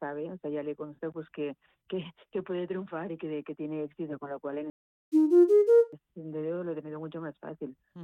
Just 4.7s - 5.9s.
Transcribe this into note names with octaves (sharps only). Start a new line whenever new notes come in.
D#4
F4
G#4
A#4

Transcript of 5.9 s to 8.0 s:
este sentido lo ha tenido mucho más fácil.